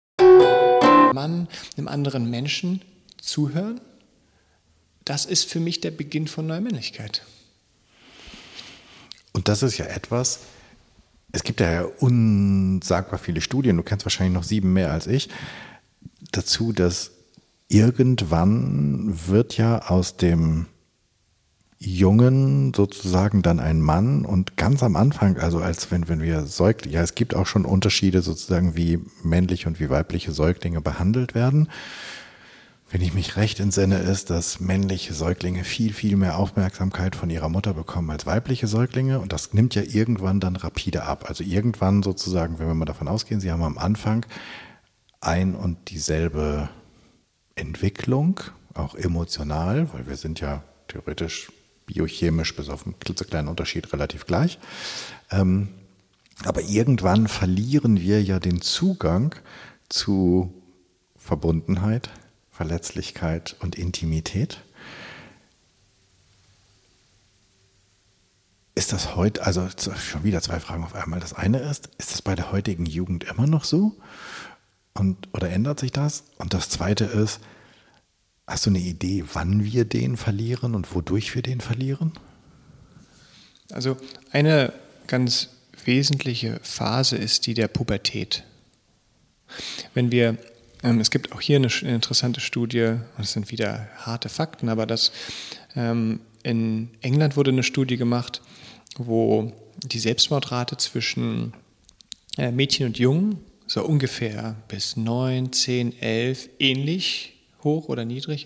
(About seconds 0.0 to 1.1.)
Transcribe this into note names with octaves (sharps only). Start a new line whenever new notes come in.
D3 F#4 G4
B4 F#5
E3 C4 D4